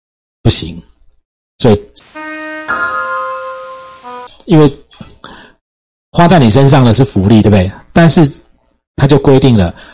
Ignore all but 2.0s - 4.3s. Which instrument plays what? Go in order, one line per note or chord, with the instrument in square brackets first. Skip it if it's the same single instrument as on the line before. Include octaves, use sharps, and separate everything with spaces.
[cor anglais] D#4
[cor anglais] C5 [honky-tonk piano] D#6 F6 G#6
[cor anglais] B3